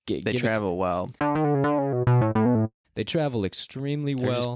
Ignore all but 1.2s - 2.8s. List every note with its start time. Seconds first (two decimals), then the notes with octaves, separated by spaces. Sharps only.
1.21 D3
1.35 D#3
1.44 D3
1.54 C#3
1.64 D3
1.78 C#3
1.93 B2
2.07 B2
2.21 A2
2.35 A2
2.45 B2
2.55 A2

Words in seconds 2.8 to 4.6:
they travel extremely They're well.